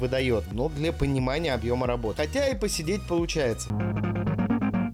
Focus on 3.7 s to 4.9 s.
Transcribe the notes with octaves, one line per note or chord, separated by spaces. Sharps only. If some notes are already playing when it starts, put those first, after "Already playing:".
Already playing: A#1 G#2
F3
D#3
F3
F3
D#3 F#3
F#3 A#3
A#3 C#4
G#3 C4
F#3 A#3